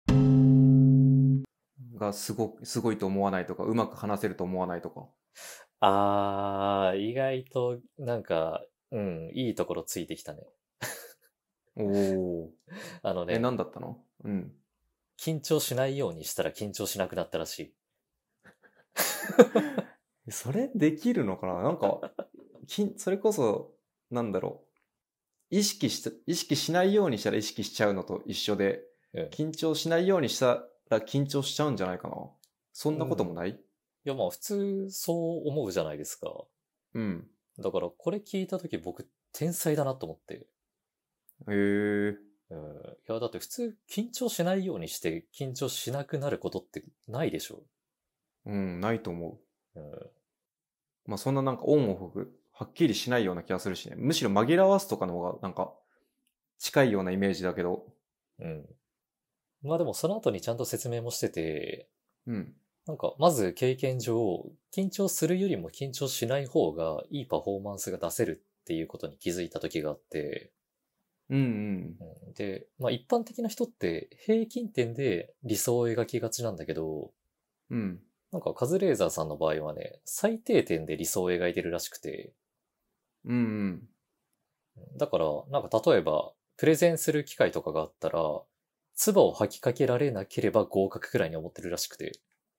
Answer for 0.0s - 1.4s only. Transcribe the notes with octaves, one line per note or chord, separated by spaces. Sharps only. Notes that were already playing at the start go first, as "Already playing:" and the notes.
C#3 C4